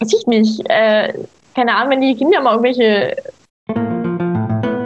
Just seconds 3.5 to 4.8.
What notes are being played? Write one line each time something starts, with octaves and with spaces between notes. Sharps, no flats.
A3
A2 A#3
F3
F3
F3
A2
A2
A2 B3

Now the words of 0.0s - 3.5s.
weiß ich nicht, äh, keine Ahnung, wenn die Kinder mal irgendwelche